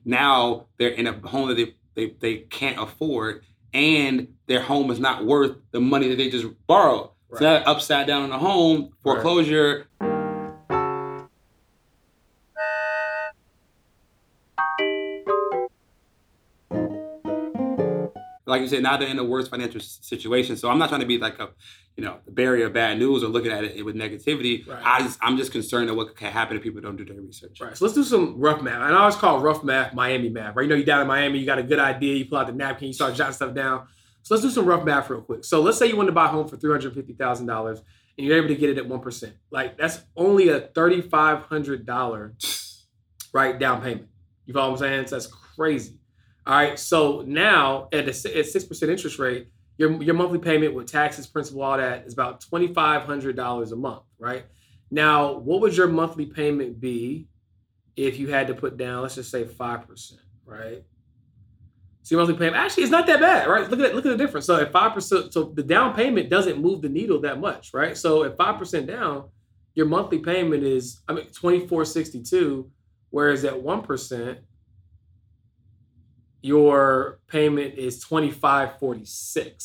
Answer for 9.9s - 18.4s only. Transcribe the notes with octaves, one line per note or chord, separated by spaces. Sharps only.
G2 D#3 A#3
C#3 F#4 A5 E6
D#5 A5 F#6 G6
G5 A#5 C#6 D#6 G6
D#4 G4 D#5 B6 D7 F#7
G4 G#4 D5 C6 D#6
F#4 B4 G5
F2 A#2 D#4 F4
D#4 D#5
D#4 E4 B4 D#5
A#3 C4
D3 F3 F#4 G#4 A#4 D5
F#5